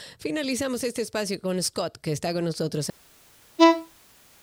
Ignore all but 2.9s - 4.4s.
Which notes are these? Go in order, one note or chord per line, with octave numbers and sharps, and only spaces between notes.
E4